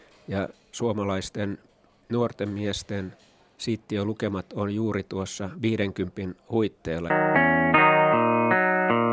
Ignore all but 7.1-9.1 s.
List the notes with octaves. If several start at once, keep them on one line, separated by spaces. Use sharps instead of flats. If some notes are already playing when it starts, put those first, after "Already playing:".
Already playing: D#3 F#3
E2 C#4
D#3 F#3 D#4
A#2
F#3
A#2